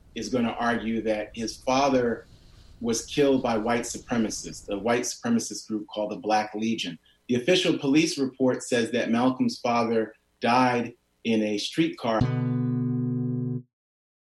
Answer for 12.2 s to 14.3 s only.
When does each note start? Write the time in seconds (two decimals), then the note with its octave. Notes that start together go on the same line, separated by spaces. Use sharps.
12.21 B2 D3 B3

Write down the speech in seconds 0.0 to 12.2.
is going to argue that his father was killed by white supremacists, the white supremacist group called the Black Legion. The official police report says that Malcolm's father died in a streetcar